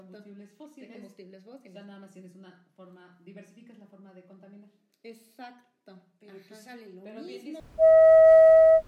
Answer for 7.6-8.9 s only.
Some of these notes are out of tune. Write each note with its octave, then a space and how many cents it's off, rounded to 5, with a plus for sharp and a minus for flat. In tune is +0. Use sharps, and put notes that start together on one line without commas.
E5 -45